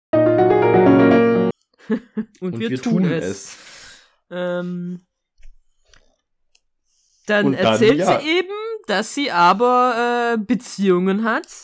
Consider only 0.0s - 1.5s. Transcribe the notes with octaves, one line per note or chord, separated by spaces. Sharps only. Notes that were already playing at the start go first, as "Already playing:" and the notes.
A#2 D#4 D#5
F4
F#3 F#4
G#4
A#2 A#3 A#4
F#3 F#4
A#2 C#3 C#4
A#3
A#2 A#3
F#3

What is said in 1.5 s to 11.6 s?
und, Und wir, wir tun, tun es. es. Ähm, dann Und dann, erzählt ja. sie eben, dass sie aber äh, Beziehungen hat